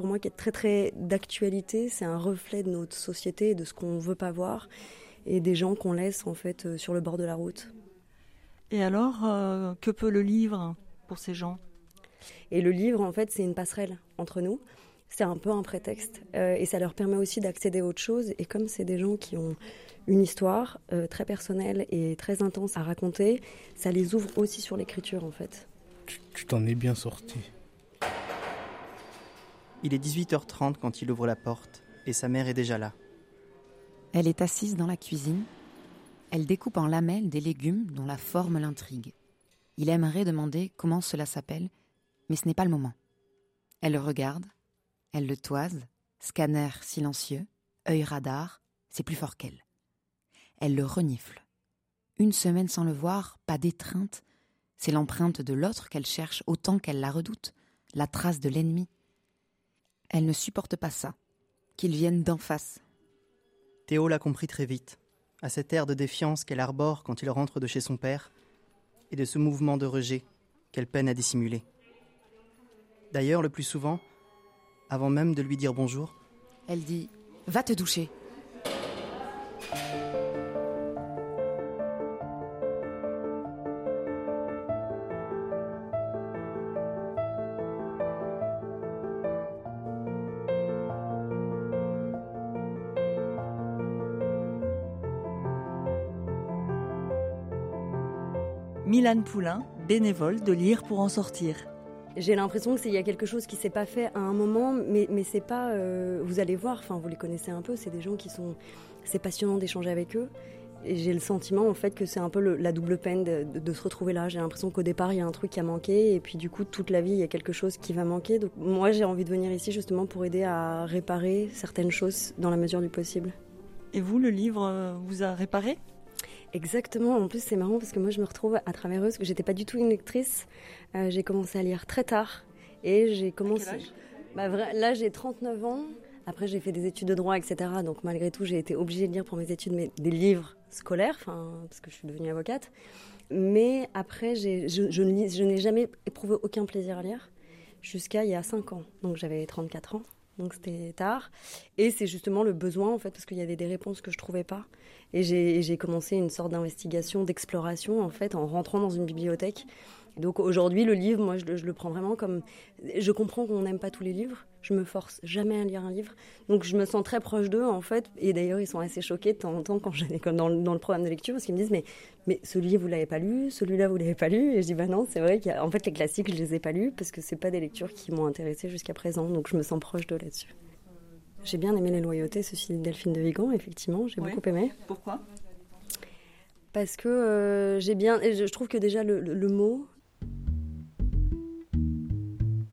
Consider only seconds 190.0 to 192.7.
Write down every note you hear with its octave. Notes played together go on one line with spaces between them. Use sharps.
F#1
D#2
G1
F1
E4
D#2
G#2
A2